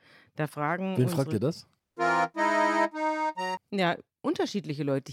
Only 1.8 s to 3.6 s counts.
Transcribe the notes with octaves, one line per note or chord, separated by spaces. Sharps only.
E3 C4 F4 A#4
G#3 D#4 E4 D#5
D#4
F#3 A#5